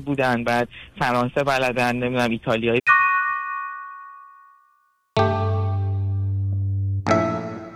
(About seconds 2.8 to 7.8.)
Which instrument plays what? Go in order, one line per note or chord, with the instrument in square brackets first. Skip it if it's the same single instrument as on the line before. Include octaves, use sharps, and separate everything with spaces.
[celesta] C#6 D6 F#6 A#6 D#7
[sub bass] G2 [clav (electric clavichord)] A3 G4
[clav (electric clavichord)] A#1 A2 E5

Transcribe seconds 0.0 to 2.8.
بودن بعد فرانسه بلدن نمی‌دونم ایتالیایی